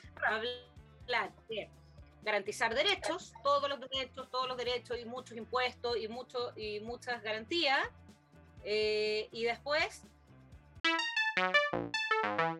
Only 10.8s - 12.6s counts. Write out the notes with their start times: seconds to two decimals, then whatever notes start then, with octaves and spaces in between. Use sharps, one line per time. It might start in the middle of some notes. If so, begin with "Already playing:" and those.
10.84 E4
10.99 A#5
11.16 A5
11.37 F#3
11.54 D5
11.73 A#1
11.94 A5
12.11 A4
12.23 G#2
12.38 E3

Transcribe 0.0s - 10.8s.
hablar de garantizar derechos, todos los derechos, todos los derechos y muchos impuestos y, mucho, y muchas garantías. Eh, y después,